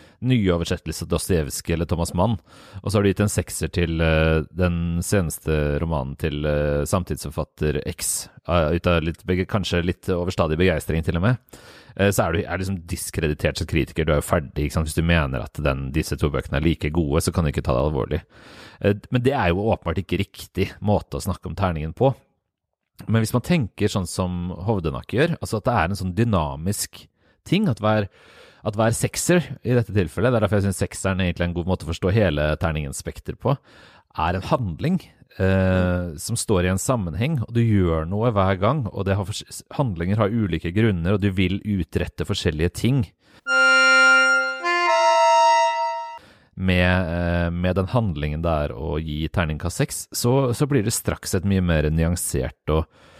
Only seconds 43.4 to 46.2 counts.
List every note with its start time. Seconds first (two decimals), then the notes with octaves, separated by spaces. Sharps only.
43.48 C4 F6
44.63 F4
44.88 E5 A#5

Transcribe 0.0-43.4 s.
nyoversettelse av Dostojevskij eller Thomas Mann, og så har du gitt en sekser til uh, den seneste romanen til uh, samtidsforfatter X, uh, ut av litt, kanskje litt overstadig begeistring til og med, så er du er liksom diskreditert som kritiker. Du er jo ferdig. Hvis du mener at den, disse to bøkene er like gode, så kan du ikke ta det alvorlig. Men det er jo åpenbart ikke riktig måte å snakke om terningen på. Men hvis man tenker sånn som Hovdenak gjør, altså at det er en sånn dynamisk ting, at hver, at hver sekser i dette tilfellet, det er derfor jeg syns sekseren egentlig er en god måte å forstå hele terningens spekter på, er en handling eh, som står i en sammenheng, og du gjør noe hver gang, og har, handlinger har ulike grunner, og du vil utrette forskjellige ting.